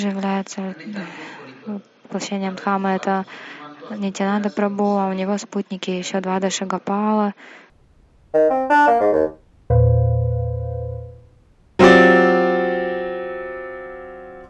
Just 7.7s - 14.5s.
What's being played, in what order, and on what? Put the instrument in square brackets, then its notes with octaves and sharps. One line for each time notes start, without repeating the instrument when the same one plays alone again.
[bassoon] D#3
C4
D4
A#3
G#2
D#2
[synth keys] E2 A#2 B4 C5 F5
[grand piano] F#3 C4 F4 G4 D5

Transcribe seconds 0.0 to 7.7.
же является воплощением Дхамы? Это Нитянанда Прабhu, а у него спутники еще два Дашагапала,